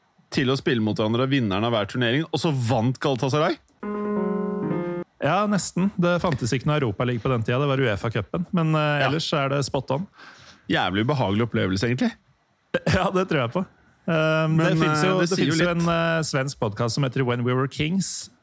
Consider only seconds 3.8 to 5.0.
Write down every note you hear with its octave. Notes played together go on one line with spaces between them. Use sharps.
G#3
G#3
G#3
F#3
D#3
F3